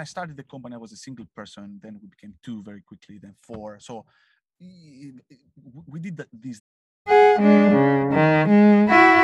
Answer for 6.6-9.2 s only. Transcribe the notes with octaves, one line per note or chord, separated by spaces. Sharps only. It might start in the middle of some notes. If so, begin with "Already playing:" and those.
G#4 F#5
G#3 D4
C#3
D#3
G#3
E4 F#4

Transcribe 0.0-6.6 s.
started the company, I was a single person. Then we became two very quickly, then four. So we did this